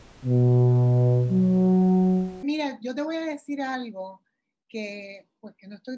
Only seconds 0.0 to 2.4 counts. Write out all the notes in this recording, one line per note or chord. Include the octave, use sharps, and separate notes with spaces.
B2
F#3